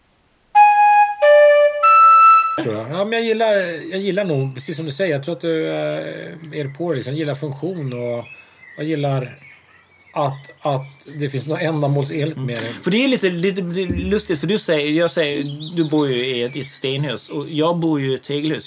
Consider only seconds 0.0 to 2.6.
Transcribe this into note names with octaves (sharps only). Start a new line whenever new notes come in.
G#5
D5
E6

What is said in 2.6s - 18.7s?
det tror jag. Ja, men jag gillar, jag gillar nog, precis som du säger, jag tror att du eh, är på det. Liksom. Jag gillar funktion och jag gillar att, att det finns något ändamålsenligt med det. För det är lite, lite lustigt, för du säger, jag säger, du bor ju i ett, i ett stenhus och jag bor ju i ett tegelhus.